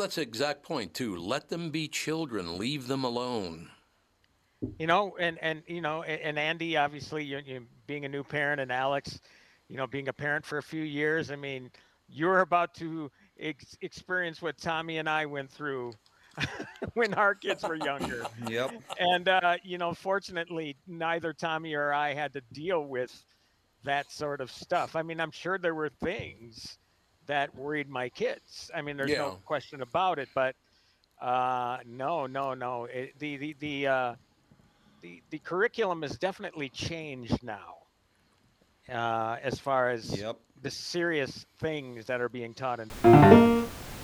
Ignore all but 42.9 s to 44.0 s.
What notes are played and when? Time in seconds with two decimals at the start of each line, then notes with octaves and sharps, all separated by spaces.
43.04 A#2
43.13 D3
43.22 G2
43.31 A#3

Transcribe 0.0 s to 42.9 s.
that's the exact point too. Let them be children. Leave them alone. you know and and you know and, and andy obviously you, you being a new parent and alex you know being a parent for a few years i mean you're about to ex- experience what tommy and i went through when our kids were younger. Yep. and uh, you know fortunately neither tommy or i had to deal with that sort of stuff. I mean i'm sure there were things that worried my kids. I mean there's Yeah. no question about it but uh, no no no. It, the the the, uh, the the curriculum has definitely changed now uh, as far as Yep. the serious things that are being taught in